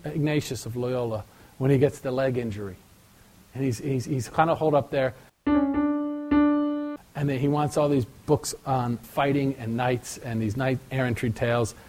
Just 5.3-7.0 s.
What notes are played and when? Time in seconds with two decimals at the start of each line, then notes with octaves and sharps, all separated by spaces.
5.47 D4
5.55 C#4
5.74 D4
6.31 D4